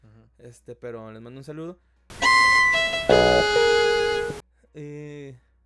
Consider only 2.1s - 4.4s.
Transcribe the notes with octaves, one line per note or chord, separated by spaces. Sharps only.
C6 B6
E5
B1 G#4 F#6
A#4